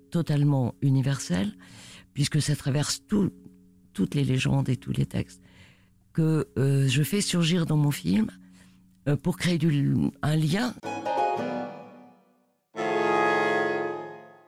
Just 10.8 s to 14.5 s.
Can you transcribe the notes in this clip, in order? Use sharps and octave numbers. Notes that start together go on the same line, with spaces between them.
G#2 E3 B3 C#4 G4 G#5
D4 C5 D5 D#5 G#5 A#5
F#4 G#4 D#5 F5 G#5
D#3 F#3 G3 B3 D5
A2 D#3 F3 F4 G#4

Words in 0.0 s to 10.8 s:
totalement universelle, puisque ça traverse tout, toutes les légendes et tous les textes que euh, je fais surgir dans mon film euh, pour créer du, un lien